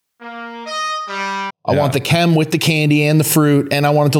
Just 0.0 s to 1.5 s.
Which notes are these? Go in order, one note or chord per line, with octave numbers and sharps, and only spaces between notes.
A#3
D#5
G3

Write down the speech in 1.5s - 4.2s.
I want the chem with the candy and the fruit, and I want it to